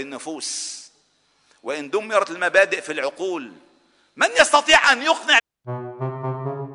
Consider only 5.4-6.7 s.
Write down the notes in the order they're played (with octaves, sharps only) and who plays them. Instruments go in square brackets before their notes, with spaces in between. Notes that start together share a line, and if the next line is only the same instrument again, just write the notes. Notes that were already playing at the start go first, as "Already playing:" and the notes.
[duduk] B2
C3
C3
C#3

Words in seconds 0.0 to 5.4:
النفوس وإن دمرت المبادئ في العقول من يستطيع أن يقنع